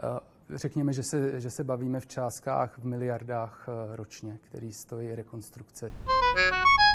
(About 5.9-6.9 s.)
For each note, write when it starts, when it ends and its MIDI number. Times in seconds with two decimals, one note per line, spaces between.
6.08 6.18 72
6.21 6.30 71
6.36 6.48 54
6.51 6.65 66
6.65 6.77 85
6.78 6.91 80